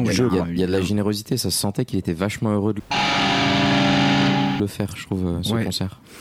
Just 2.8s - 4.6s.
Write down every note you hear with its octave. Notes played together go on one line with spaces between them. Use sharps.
C#3 G3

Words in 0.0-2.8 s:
Il y, a, ouais. il y a- y de la générosité, ça se sentait qu'il était vachement heureux de